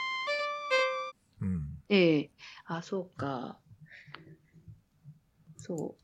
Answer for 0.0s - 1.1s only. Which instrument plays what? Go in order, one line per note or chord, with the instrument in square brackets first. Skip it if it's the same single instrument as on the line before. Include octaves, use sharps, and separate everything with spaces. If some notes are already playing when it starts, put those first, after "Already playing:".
Already playing: [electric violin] C6
[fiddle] D5 [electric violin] D6
[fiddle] C5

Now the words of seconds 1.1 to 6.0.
うん。ええあ、そうか。そう。